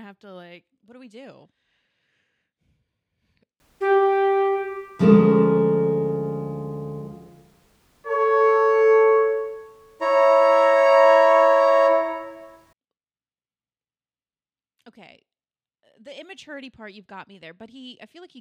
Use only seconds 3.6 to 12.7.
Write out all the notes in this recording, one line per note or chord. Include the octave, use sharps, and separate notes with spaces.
G4
D2 F3 G#3 C#4 A4 A#4
A4 C#5
E4 C#5 A#5